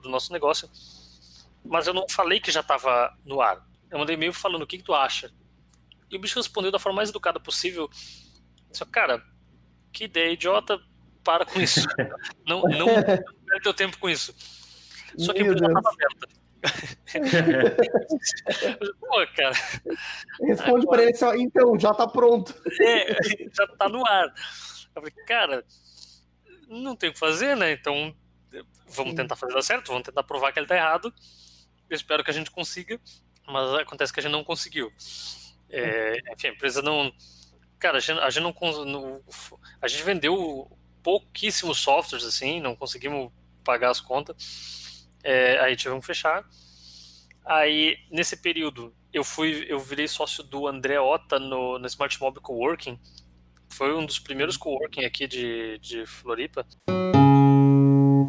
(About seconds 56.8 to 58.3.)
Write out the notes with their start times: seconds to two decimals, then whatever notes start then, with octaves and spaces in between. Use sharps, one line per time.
56.88 F#3
57.14 C#3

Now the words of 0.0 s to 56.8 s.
do nosso negócio. mas eu não falei que já estava no ar. Eu mandei e-mail falando o que, que tu acha. E o bicho respondeu da forma mais educada possível. Só, cara, que ideia idiota, para com isso. não, não perde teu tempo com isso. Só que a empresa estava aberta. Pô, cara. Responde para ele só, então, já tá pronto. É, já tá no ar. Eu falei, cara, não tem o que fazer, né? Então, vamos tentar fazer dar certo, vamos tentar provar que ele tá errado. Eu espero que a gente consiga, mas acontece que a gente não conseguiu. É, enfim, a empresa não. Cara, a gente, a gente não, A gente vendeu pouquíssimos softwares, assim, não conseguimos pagar as contas. É, aí tivemos que fechar. Aí, nesse período, eu fui, eu virei sócio do André Ota no, no Smart Mob Coworking. Foi um dos primeiros coworking aqui de, de Floripa.